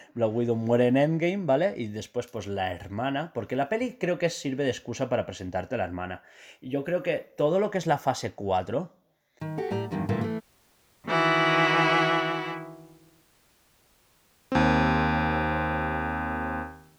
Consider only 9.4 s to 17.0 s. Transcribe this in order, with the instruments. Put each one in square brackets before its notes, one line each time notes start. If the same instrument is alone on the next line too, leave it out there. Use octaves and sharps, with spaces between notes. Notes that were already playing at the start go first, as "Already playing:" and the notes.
[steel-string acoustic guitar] D#3
F#4 G4 A4
A2 G4 D5 A#5
E2 G2 D#3 F3
G2 A#2 D3 E3 A3 A#3
E3 A3
[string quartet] D#3 E3 E4 F#4
[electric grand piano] D#2 C4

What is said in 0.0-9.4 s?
Black Widow muere en Endgame, ¿vale? Y después, pues la hermana. Porque la peli creo que sirve de excusa para presentarte a la hermana. Y yo creo que todo lo que es la fase 4.